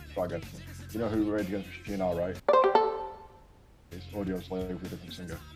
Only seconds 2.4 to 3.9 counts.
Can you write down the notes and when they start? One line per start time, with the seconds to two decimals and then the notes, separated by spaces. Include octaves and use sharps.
2.49 D5
2.53 C5
2.64 G4
2.75 A4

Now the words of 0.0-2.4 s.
Try again. You know who Rage Against the Machine are, right?